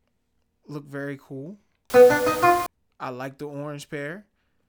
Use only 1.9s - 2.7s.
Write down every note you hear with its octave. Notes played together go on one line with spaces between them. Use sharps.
B3
D4
D#4
F4